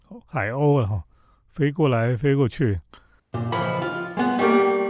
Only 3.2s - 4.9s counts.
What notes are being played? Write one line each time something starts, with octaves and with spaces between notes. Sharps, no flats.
A#2
C#2 E3 F3 B5
F4
G#3 B3
G3 A3 A#3 G4